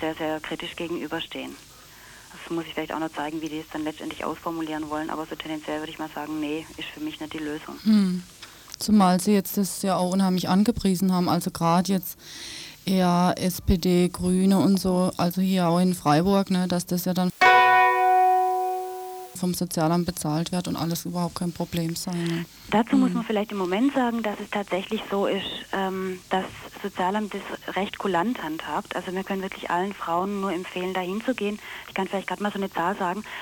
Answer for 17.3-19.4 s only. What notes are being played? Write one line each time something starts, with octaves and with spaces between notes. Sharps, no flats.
F#4 B4